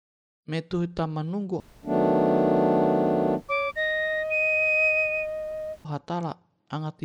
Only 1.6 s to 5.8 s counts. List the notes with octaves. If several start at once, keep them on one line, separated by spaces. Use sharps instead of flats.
D#3 F#3 A3 B3 D4
C#5 D6
D#5 A#6
D#7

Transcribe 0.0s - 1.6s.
metu hita menunggu